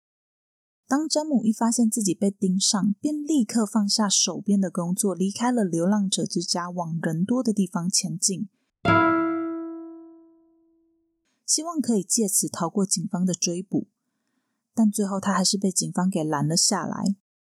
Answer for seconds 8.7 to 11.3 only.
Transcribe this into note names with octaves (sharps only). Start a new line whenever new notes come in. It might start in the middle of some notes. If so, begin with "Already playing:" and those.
E4 F5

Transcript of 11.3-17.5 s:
希望可以借此逃过警方的追捕。但最后他还是被警方给拦了下来。